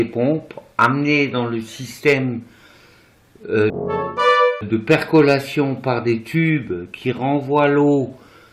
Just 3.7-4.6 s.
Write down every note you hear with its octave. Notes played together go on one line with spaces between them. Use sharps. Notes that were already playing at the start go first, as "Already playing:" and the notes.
Already playing: F#1 F2 C#3
A4 C#5
B4 D5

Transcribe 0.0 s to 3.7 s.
pompes, amenées dans le système euh,